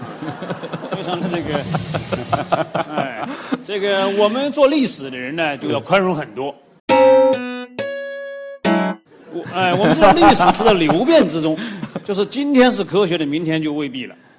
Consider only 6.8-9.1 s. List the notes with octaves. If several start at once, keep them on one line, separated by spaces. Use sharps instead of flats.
C4 C#4 C5 G5 A#5
B3
C#5
D3 F#3 G#3 E4